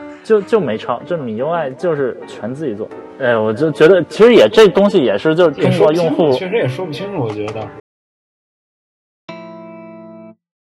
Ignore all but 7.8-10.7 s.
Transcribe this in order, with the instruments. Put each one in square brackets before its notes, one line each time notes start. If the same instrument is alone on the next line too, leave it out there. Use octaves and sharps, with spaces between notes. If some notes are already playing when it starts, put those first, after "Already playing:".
[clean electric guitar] A2 F3 E4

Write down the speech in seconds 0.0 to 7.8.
就就没抄，这米 UI 就是全自己做。哎，我就觉得其实也这东西也是，就是中国用户楚确实也说不清楚，我觉得。